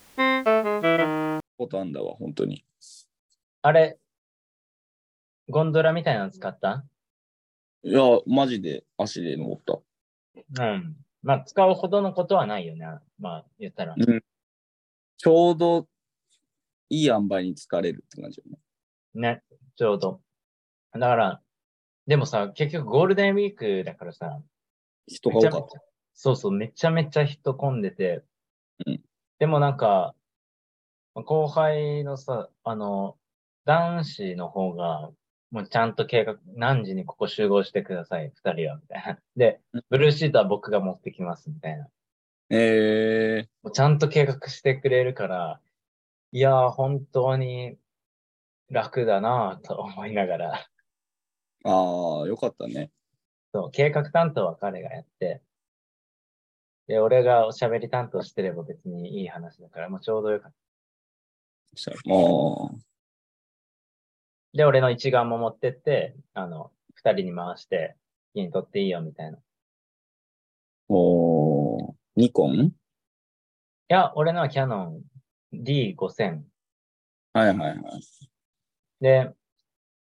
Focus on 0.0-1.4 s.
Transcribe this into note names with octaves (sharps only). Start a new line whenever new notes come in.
C4
A3
G#3
E3
E3
D#3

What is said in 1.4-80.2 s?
ことあんだわ、本当に。あれ、ゴンドラみたいなの使った？いや、マジで足で登った。うん。まあ、使うほどのことはないよね。まあ、言ったら。うん。ちょうどいい塩梅に疲れるって感じよね。ね、ちょうど。だから、でもさ、結局ゴールデンウィークだからさ、人が多かっめちゃめちゃそうそう、めちゃめちゃ人混んでて、うんでもなんか、後輩のさ、あの、男子の方が、もうちゃんと計画、何時にここ集合してください、二人は、みたいな。で、ブルーシートは僕が持ってきます、みたいな。ええもうちゃんと計画してくれるから、いやー、本当に楽だなぁと思いながら、ああ、よかったね。そう、計画担当は彼がやって、で、俺がおしゃべり担当してれば別にいい話だから、もうちょうどよかった。したらああ、で、俺の一眼も持ってって、あの、二人に回して、家に撮っていいよ、みたいな。いおーニコン？や、俺のはキャノン D5000。はいはいはい。で、